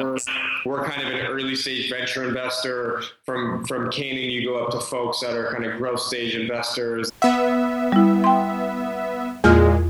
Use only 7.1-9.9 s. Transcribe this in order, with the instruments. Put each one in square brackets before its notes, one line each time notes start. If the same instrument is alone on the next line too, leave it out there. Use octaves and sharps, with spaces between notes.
[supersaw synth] B3 E5 [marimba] F#5
[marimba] G3 E4
G5 C6
[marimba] E2 F4 F6 [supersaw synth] A#2 G#3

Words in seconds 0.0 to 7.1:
we're we're kind of an early stage venture investor. From from Canaan, you go up to folks that are kind of growth stage investors